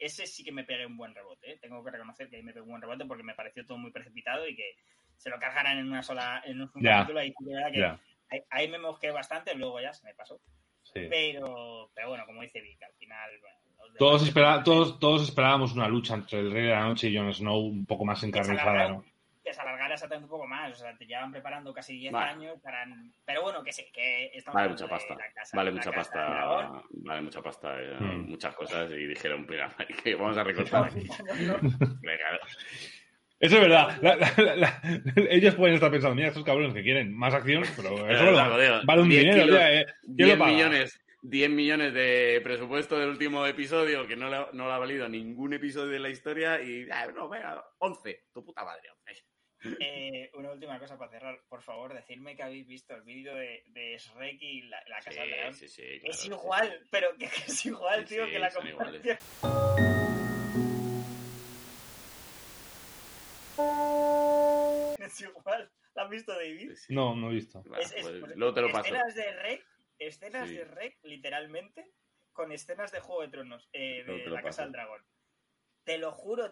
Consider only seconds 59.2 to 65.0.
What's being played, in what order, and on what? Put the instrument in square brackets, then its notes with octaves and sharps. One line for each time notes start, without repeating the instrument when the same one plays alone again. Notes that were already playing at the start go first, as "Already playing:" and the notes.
[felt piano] B1 D#6 [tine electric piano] G2 C#5 G#5
[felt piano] A#1 B2 [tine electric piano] G#3 A#6
[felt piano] B2
[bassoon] D4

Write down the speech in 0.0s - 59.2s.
ese sí que me pegué un buen rebote. ¿eh? Tengo que reconocer que ahí me pegué un buen rebote porque me pareció todo muy precipitado y que se lo cargaran en una sola, en un Ya. capítulo. Y que Ya, ahí, ahí me mosqué bastante, luego ya se me pasó. sí. Pero, pero bueno, como dice Vic, al final. Bueno, Todos, espera, todos, todos esperábamos una lucha entre el Rey de la Noche y Jon Snow un poco más encarnizada, ¿no? Que se alargara exactamente un poco más. O sea, te llevan preparando casi 10 Vale. años para. Pero bueno, que sí, que estamos Vale mucha pasta. la casa- Vale mucha pasta. Vale mucha pasta. Muchas cosas. Y dijeron, mira, que vamos a recortar aquí. Venga, Eso es verdad. La- la- la- ellos pueden estar pensando, mira, estos cabrones que quieren más acción, pero eso Pero, vale, un 10 dinero, kilos, tía, ¿eh? ¿Quién 10 lo paga? millones, 10 millones de presupuesto del último episodio que no le, no le ha valido ningún episodio de la historia y, ah, no, venga, 11, tu puta madre, 11. Eh, una última cosa para cerrar. Por favor, decidme que habéis visto el vídeo de, de Shrek y la, la Casa del Dragón. Sí, sí, sí, claro, es sí, igual, pero que, que es igual, Sí, tío, sí, que la comparación